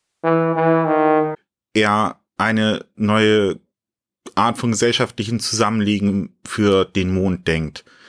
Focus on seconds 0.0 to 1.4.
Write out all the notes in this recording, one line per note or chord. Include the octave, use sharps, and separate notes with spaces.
E3
E3
D#3